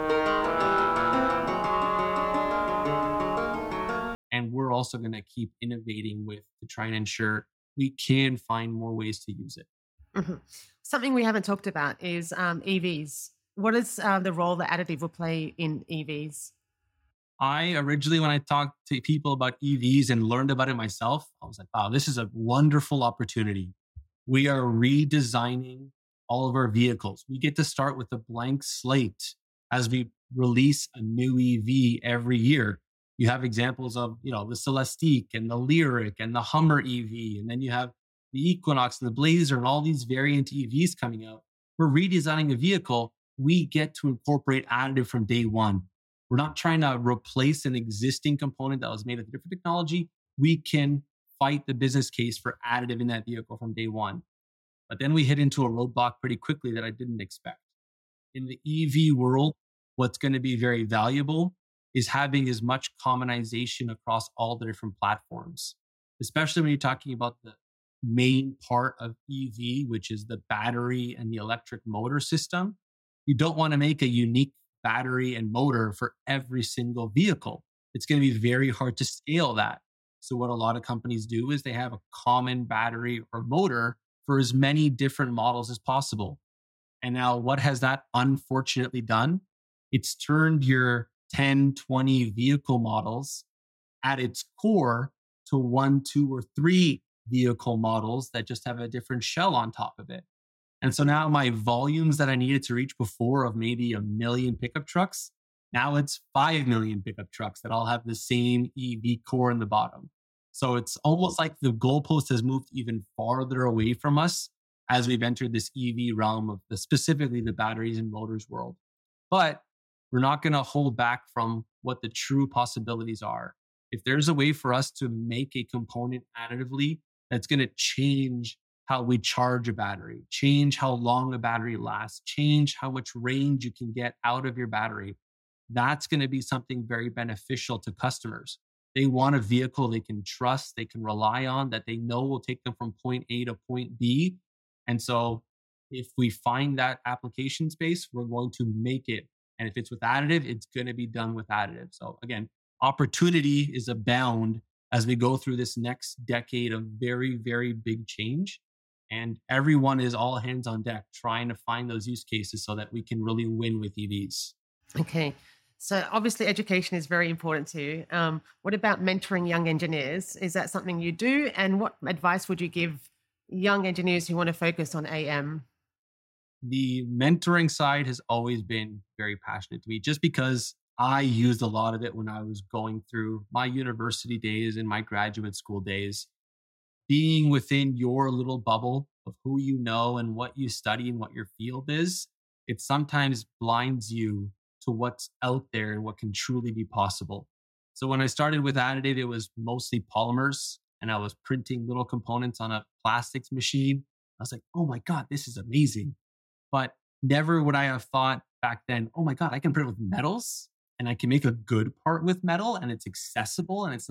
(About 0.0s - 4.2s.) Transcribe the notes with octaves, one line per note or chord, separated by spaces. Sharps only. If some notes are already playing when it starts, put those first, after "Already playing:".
Already playing: D#3
A#4
G#3
A#2 E3
G3
A#2
A#2
C4
A#2
F#3 G#3
F#3
D4
F#3
D4
D4
A#3
F#3
D3
D3
F#3
A#3
A3 D#4
F#3
A#3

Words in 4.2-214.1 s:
And we're also going to keep innovating with to try and ensure we can find more ways to use it. Mm-hmm. Something we haven't talked about is um, EVs what is uh, the role that additive will play in EVs? I originally, when I talked to people about EVs and learned about it myself, I was like, wow, this is a wonderful opportunity. We are redesigning all of our vehicles. We get to start with a blank slate as we release a new EV every year. You have examples of, you know, the Celestiq and the Lyriq and the Hummer EV. And then you have the Equinox and the Blazer and all these variant EVs coming out. We're redesigning a vehicle we get to incorporate additive from day one. We're not trying to replace an existing component that was made with different technology. We can fight the business case for additive in that vehicle from day one. But then we hit into a roadblock pretty quickly that I didn't expect. In the EV world, what's going to be very valuable is having as much commonization across all the different platforms, especially when you're talking about the main part of EV, which is the battery and the electric motor system you don't want to make a unique battery and motor for every single vehicle. It's going to be very hard to scale that. So what a lot of companies do is they have a common battery or motor for as many different models as possible. And now what has that unfortunately done? It's turned your 10, 20 vehicle models at its core to one, two, or three vehicle models that just have a different shell on top of it. And so now my volumes that I needed to reach before of maybe a million pickup trucks, Now it's 5 million pickup trucks that all have the same EV core in the bottom. So it's almost like the goalpost has moved even farther away from us as we've entered this EV realm of the, specifically the batteries and motors world. But we're not going to hold back from what the true possibilities are. If there's a way for us to make a component additively that's going to change how we charge a battery, change how long a battery lasts, change how much range you can get out of your battery, that's going to be something very beneficial to customers. They want a vehicle they can trust, they can rely on, that they know will take them from point A to point B. And so if we find that application space, we're going to make it. And if it's with additive, it's going to be done with additive. So again, opportunity is abound as we go through this next decade of very, very big change. And everyone is all hands on deck trying to find those use cases so that we can really win with EVs. Okay. So obviously education is very important to you. Um, what about mentoring young engineers? Is that something you do? And what advice would you give young engineers who want to focus on AM? The mentoring side has always been very passionate to me just because I used a lot of it when I was going through my university days and my graduate school days. Being within your little bubble of who you know and what you study and what your field is, it sometimes blinds you to what's out there and what can truly be possible. So when I started with additive, it was mostly polymers and I was printing little components on a plastics machine. I was like, oh my God, this is amazing. But never would I have thought back then, oh my God, I can print with metals and I can make a good part with metal and it's accessible and it's